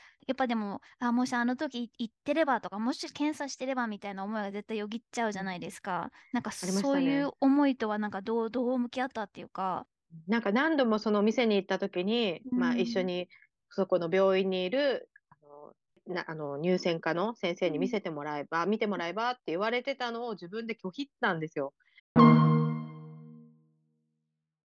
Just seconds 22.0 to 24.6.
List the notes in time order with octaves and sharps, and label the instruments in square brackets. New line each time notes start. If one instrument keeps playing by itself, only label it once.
[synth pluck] D#3 A#3 A#4 C6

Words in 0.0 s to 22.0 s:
やっぱでも、あ、もしあの時行ってればとか、もし検査してればみたいな思いが絶対よぎっちゃうじゃないですか。なんかそういう思いとはなんかどう、どう向き合ったっていうか。なんか何度もその店に行った時に、まあうん一緒にそこの病院にいる、な、あの入選科の先生に見せてもらえば、見てもらえばって言われてたのを自分で拒否ったんですよ。